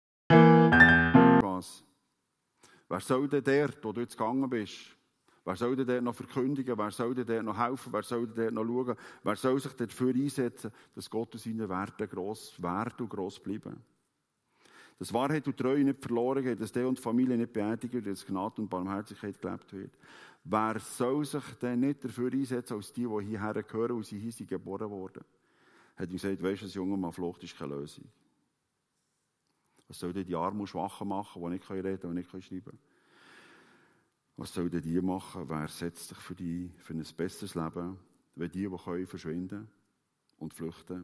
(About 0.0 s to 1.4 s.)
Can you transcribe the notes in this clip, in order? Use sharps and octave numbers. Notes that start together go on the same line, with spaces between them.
E3 A#3
E2 G6
A6
G6
C3 F3 A#3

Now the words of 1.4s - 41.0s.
du was? Wer soll denn der, wo du jetzt gegangen bist, Wer soll denn dort noch verkündigen? Wer soll denn dort noch helfen? Wer soll denn dort noch schauen? Wer soll sich dafür einsetzen, dass Gott und seine Werte gross werden und gross bleiben? Dass Wahrheit und Treue nicht verloren geht, dass der und Familie nicht beerdigt wird, dass Gnade und Barmherzigkeit gelebt wird. Wer soll sich denn nicht dafür einsetzen, als die, die hierher gehören und sie hier geboren worden? Hat ihm gesagt, weisst du, das junge Mann Flucht ist keine Lösung. Was soll denn die Armen Schwachen machen, die nicht reden können, die nicht schreiben können? Was soll denn die machen? Wer setzt sich für die, für ein besseres Leben, wenn die, die können, verschwinden und flüchten